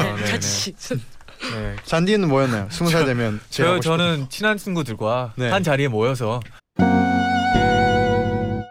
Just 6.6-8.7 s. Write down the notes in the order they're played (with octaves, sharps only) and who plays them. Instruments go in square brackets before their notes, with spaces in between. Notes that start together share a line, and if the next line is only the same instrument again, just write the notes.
[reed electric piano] F#2 A#3 [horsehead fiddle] C4 [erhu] F#5
[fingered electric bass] G1 A2 F#3 [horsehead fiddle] B4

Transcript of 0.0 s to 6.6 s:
네, 네, 네. 같이. 네. 잔디는 뭐였나요? 스무 살 되면 저 저는 친한 친구들과 네. 한 자리에 모여서